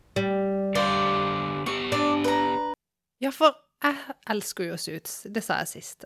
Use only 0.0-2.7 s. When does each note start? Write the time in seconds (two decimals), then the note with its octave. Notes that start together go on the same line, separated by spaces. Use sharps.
0.16 G3
0.75 D3 G4 C5 D5 F5
1.66 B3 G4 C#6
1.92 D4 D5
2.24 B4 A#5